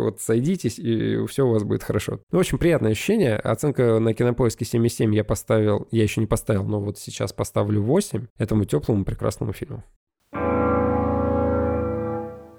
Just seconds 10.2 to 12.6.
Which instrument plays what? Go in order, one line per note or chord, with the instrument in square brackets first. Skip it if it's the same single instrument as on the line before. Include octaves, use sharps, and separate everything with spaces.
[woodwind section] E2 [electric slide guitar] A2 D3 G3 [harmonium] E3 [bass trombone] C#4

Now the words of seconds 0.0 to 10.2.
вот сойдитесь, и все у вас будет хорошо. Ну, в общем, приятное ощущение. Оценка на кинопоиске 7,7 я поставил, я еще не поставил, но вот сейчас поставлю 8 этому теплому прекрасному фильму.